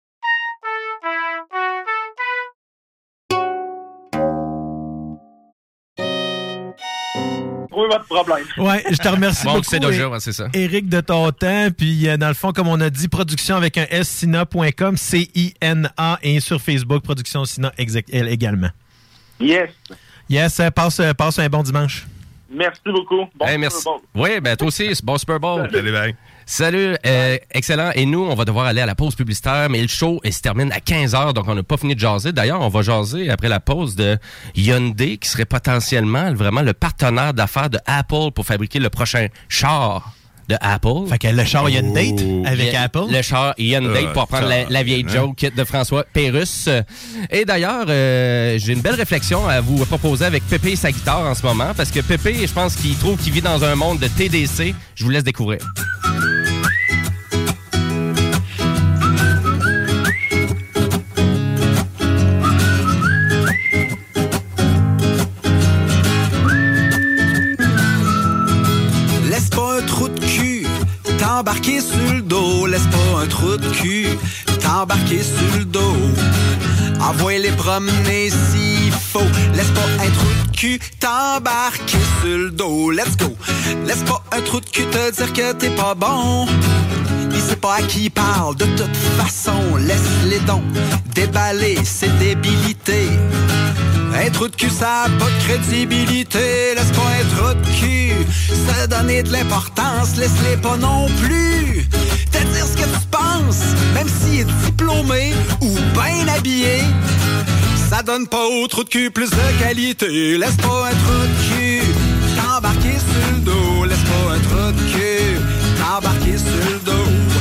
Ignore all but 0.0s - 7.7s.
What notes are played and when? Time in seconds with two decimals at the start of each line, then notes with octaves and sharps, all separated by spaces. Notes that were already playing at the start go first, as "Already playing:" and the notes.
0.24 A#5
0.64 A4
1.04 E4
1.53 F#4
1.86 A4
2.19 B4
3.31 F#4
4.13 D#2
5.98 C3 F#3 D#5
6.79 F#5 A#5
7.15 G2 C3 B3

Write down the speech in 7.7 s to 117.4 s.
Votre problème. Ouais, je te remercie Bon, beaucoup. c'est déjà, é- ouais, c'est ça. Éric de ton temps. Puis, euh, dans le fond, comme on a dit, production avec un S, sina.com, C-I-N-A, et sur Facebook, production Sina exact- également. Yes. Yes, euh, passe, euh, passe un bon dimanche. Merci beaucoup. Bon Hey, merci. Super Bowl. Oui, ben toi aussi, c'est bon Super Bowl. Salut, bye. Salut, euh, excellent. Et nous, on va devoir aller à la pause publicitaire, mais le show il se termine à 15h, donc on n'a pas fini de jaser. D'ailleurs, on va jaser après la pause de Hyundai, qui serait potentiellement vraiment le partenaire d'affaires de Apple pour fabriquer le prochain char de Apple. Fait que le char Hyundai avec Le- Apple? Le char Hyundai, Ah, pour prendre la, la vieille joke de François Pérusse. Et d'ailleurs, euh, j'ai une belle réflexion à vous proposer avec Pépé et sa guitare en ce moment, parce que Pépé, je pense qu'il trouve qu'il vit dans un monde de TDC. Je vous laisse découvrir. T'embarquer sur le dos. Laisse pas un trou de cul t'embarquer sur le dos. Envoie les promener s'il faut. Laisse pas un trou de cul t'embarquer sur le dos. Let's go. Laisse pas un trou de cul te dire que t'es pas bon. Il sait pas à qui il parle, de toute façon, laisse les dons déballer ses débilités. Un trou de cul, ça a pas de crédibilité. Laisse pas un trou de cul se donner de l'importance. Laisse-les pas non plus dire ce que tu penses, même s'il est diplômé ou bien habillé. Ça donne pas au trou de cul plus de qualité. Laisse pas un trou de cul t'embarquer sur le dos. Laisse pas un trou de cul t'embarquer sur le dos.